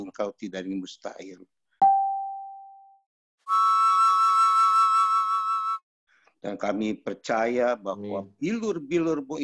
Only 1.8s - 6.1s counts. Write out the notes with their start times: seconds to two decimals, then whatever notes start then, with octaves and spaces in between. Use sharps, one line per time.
1.82 G5
3.49 C#6 E6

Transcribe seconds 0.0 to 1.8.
Engkau tidak ini mustahil.